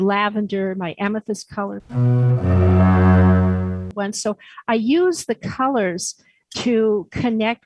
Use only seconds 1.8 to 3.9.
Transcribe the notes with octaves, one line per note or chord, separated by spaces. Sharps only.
B2
F#2